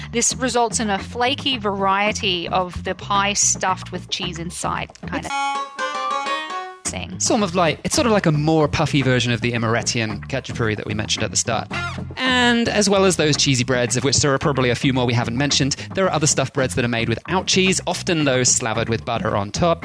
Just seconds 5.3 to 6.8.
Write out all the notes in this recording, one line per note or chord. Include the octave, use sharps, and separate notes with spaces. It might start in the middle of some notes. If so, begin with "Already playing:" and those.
Already playing: C#4
C#5
D4 C5
C4 D5
C#4 C#5
D#4 C#5
F#4 C#5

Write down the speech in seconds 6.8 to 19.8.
thing. Sort of like it's sort of like a more puffy version of the Imeretian khachapuri that we mentioned at the start. And as well as those cheesy breads, of which there are probably a few more we haven't mentioned, there are other stuffed breads that are made without cheese, often those slathered with butter on top.